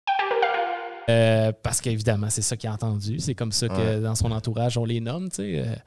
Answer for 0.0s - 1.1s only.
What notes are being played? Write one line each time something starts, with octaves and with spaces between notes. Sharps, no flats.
G5
G4
A#4
F5
F4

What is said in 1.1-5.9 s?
parce qu'évidemment, c'est ça qu'il a C'est comme ça que dans son entourage, on les nomme, tu sais.